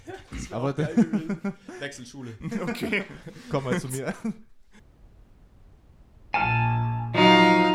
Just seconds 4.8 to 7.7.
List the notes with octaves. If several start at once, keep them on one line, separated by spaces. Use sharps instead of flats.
A#1 G#5 A5 F6
F3 F#3 D#4 F5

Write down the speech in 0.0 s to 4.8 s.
Aber Wechselschule. Okay. komm mal zu mir.